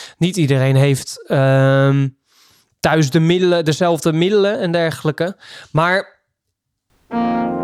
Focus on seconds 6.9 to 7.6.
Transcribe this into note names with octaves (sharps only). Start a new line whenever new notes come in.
F2 D#3 A#3 C4 F4